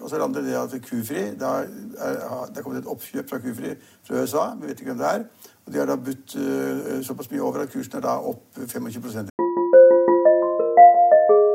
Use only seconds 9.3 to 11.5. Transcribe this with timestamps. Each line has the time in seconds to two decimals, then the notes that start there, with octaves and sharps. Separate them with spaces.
9.39 F4
9.57 F4
9.73 C5
9.91 F4
10.08 F4
10.25 D#5
10.42 C6
10.59 A#4
10.77 F5
10.94 F5
11.12 D#5
11.29 G#4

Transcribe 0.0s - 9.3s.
Og så er det andre det at Kufri Det er kommet et oppkjøp fra Kufri fra USA. Vi vet ikke hvem det er. Og de har da budt uh, såpass mye over at kursen er da opp 25%